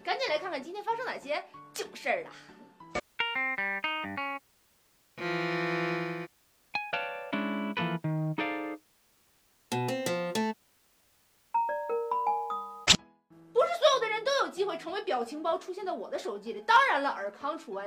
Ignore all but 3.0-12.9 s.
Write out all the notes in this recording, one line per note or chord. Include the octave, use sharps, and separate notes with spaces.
A#4
C4
G3
D#4
G2
C#4
E3 F3
G#5
B4 C#5 D5 F5 G5 A5
G#3 C#4 D4 E4
E3 F3 A#3 A4 B4
D#3
D#4 G#4 A4 C5 D5 F5
B2
C4
F3
A3
A#5
D5
A#4
B5
G#5
D#6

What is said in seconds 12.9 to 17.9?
不是所有的人都有机会成为表情包出现在我的手机里，当然了，尔康除外。